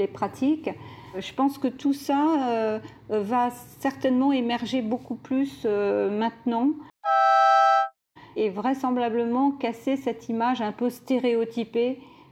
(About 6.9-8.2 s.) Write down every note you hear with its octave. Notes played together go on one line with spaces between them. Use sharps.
E5 G5